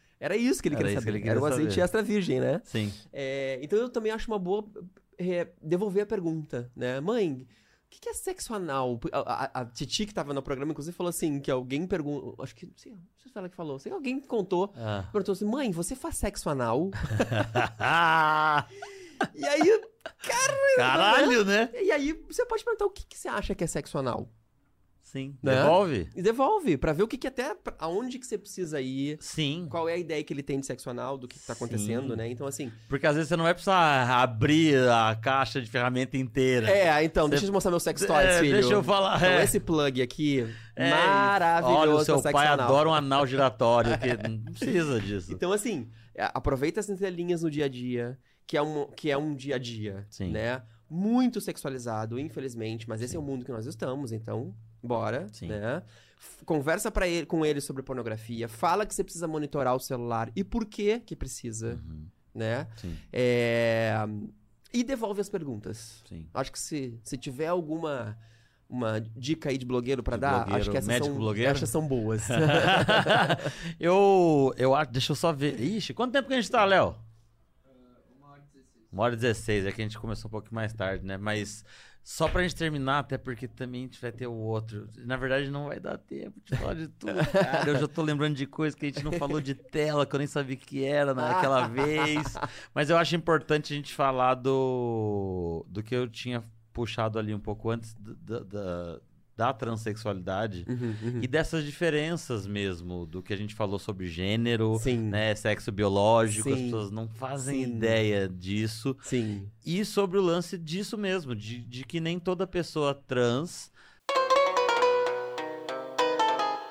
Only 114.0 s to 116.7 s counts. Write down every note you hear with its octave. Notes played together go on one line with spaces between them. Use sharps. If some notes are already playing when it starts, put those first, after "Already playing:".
C#5
B2 C5
C5
C#5
F#3
B4
A#4
B2
B4
B2
D#3
C3
D#3 B4
A4
C3
G#4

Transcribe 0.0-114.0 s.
Era isso que ele Era queria isso que saber. ele queria Era o azeite saber. extra virgem, né? Sim. É, então eu também acho uma boa é, devolver a pergunta, né? Mãe, que, que é sexo anal? A, a- a Titi, que tava no programa, inclusive, falou assim: que alguém perguntou. Acho que. Não sei, não sei se foi ela que falou. Sei que alguém contou. Ah. Perguntou assim: mãe, você faz sexo anal? E aí. Caralho, né? E aí, você pode perguntar o que, que você acha que é sexo anal? Sim. Né? Devolve? E devolve, pra ver o que, que até. aonde que você precisa ir. Sim. Qual é a ideia que ele tem de sexo anal, do que, que tá Sim. acontecendo, né? Então, assim. Porque às vezes você não vai precisar abrir a caixa de ferramenta inteira. É, então, deixa eu te mostrar meu sex toys, É, filho. deixa eu falar, Então, é. esse plug aqui, É, maravilhoso. Olha, o seu pai anal. adora um anal giratório, que não precisa disso. Então, assim, é, aproveita as entrelinhas no dia a dia, que é um, que é um dia a dia, Sim. né? Muito sexualizado, infelizmente, mas esse é o mundo que nós estamos, então, bora, Sim. né? Conversa pra ele, com ele sobre pornografia, fala que você precisa monitorar o celular e por que que precisa, Uhum, né? É, E devolve as perguntas. sim. Acho que se, se tiver alguma uma dica aí de blogueiro pra De dar, blogueiro, acho que essas são, blogueiro? essas são boas. eu, eu acho, deixa eu só ver. Ixi, quanto tempo que a gente tá, Léo? Uma hora e 16, é que a gente começou um pouco mais tarde, né? Mas só pra gente terminar, até porque também a gente vai ter o outro. Na verdade, não vai dar tempo de falar de tudo, cara. Eu já tô lembrando de coisas que a gente não falou de tela, que eu nem sabia que era naquela vez. Mas eu acho importante a gente falar do, do que eu tinha puxado ali um pouco antes da, da, da transexualidade. Uhum, uhum. E dessas diferenças mesmo, do que a gente falou sobre gênero, Sim. né, sexo biológico, as Sim. pessoas não fazem Sim. ideia disso. Sim. E sobre o lance disso mesmo, de, de que nem toda pessoa trans